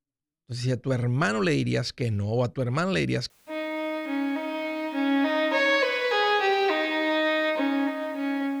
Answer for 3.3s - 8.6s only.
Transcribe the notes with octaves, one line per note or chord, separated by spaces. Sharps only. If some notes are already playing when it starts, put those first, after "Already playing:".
D#4
C#4
D#4
C#4
D#4
C#5
B4
G#4
G4
D#4
C#4
D#4
C#4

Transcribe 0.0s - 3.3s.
Entonces, si a tu hermano le dirías que no, o a tu hermano le dirías